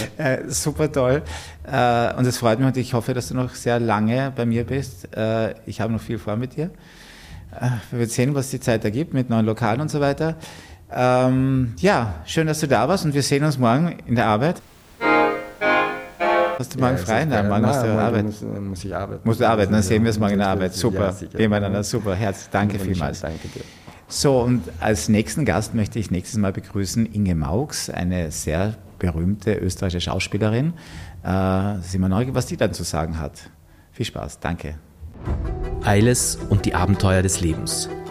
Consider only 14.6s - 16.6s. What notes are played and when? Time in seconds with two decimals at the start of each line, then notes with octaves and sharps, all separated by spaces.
15.00 C#3 F3 A#3 D#4 G#4
15.60 G#2 D#3 G#3 C4 F4
16.20 G#2 F3 A3